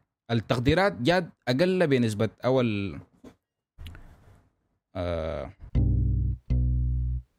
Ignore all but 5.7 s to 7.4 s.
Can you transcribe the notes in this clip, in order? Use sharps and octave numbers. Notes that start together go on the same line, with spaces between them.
B1 G2
B1